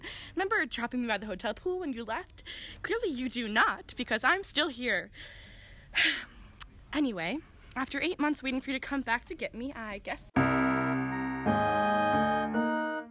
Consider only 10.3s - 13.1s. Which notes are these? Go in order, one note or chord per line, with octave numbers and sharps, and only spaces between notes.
C2 E4 A#4
A#5
D#2 G#2 D#5 G#5 G6
D2
A#3 D#4 F#6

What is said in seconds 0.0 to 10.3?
Remember dropping me by the hotel pool when you left? Clearly, you do not, because I'm still here. anyway, after eight months waiting for you to come back to get me, I guess